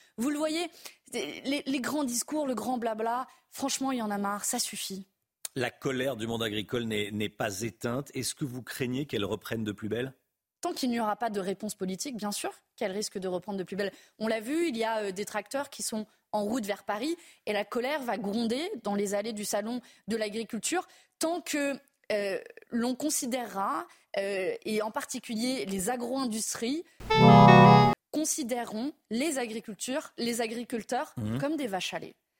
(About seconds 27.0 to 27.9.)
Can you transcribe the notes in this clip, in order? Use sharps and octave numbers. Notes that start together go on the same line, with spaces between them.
C3 E3 G3 A#3 A4
G#4
F#4
G#4